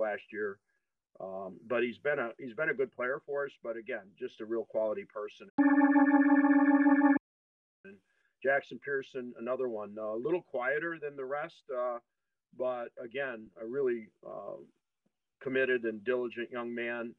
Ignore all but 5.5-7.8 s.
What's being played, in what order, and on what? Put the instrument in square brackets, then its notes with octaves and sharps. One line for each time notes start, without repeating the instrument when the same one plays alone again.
[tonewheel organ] C#4 D4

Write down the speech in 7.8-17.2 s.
And Jackson Pearson, another one, uh, a little quieter than the rest, uh, but again, a really uh, committed and diligent young man.